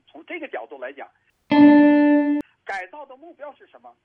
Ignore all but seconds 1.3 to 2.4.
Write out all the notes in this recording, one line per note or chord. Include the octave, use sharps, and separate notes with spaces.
D4